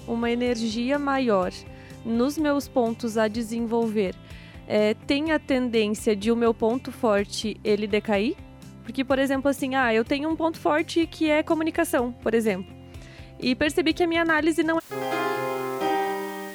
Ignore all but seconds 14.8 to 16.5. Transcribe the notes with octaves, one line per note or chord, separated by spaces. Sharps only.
C3 G#4
G4
F4 G#4
C3
G3 D#4 G4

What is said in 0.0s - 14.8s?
uma energia maior nos meus pontos a desenvolver, é, tem a tendência de o meu ponto forte ele decair? Porque, por exemplo, assim, ah, eu tenho um ponto forte que é comunicação, por exemplo. E percebi que a minha análise não